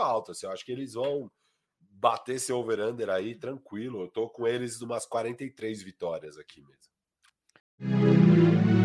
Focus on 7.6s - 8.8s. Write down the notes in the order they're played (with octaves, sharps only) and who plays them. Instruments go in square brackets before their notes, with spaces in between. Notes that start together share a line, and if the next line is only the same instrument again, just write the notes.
[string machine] C3 E3 G3 G#4
A2 E3 G3 F4
A2 F#3 F#4